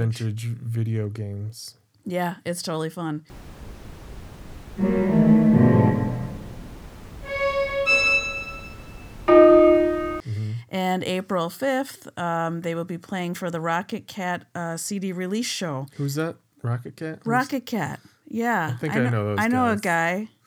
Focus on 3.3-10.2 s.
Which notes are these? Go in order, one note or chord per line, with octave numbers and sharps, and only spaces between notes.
A#2 F#3 G3
D#3 E3 A3
G#2 B2 D3 F3 F#3
C#5
E6
D#4 F4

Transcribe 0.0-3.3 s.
vintage video games. Yeah, it's totally fun.